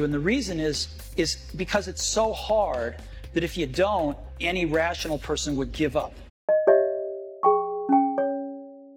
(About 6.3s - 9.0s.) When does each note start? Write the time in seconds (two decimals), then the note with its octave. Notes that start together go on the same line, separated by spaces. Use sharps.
6.49 D#5
6.67 G4 C#5 D#5 E5
7.43 G#4 G5 C#6
7.89 C#4 G5
8.18 C#5